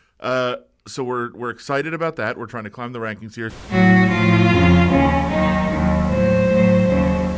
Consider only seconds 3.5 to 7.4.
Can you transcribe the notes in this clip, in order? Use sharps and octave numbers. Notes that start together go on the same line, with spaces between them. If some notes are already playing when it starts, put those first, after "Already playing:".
A2 F#3 F#4
A2 F3 F4
F2 C#3 F3
D#2 C#3 F3 C#4
D#2 D#3 F#3 D#4
D#2 D#3 F#3
A2 F#3 C5
A2 F#3
D#2 C#3 F#3